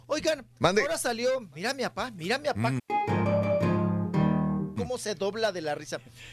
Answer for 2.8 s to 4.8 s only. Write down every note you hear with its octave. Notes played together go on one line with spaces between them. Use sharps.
G#4
G#2 F3 G#3 A#4
D5
D5
G#2 F3 G#3
D#2 D#3 G3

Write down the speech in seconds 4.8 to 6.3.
cómo se dobla de la risa.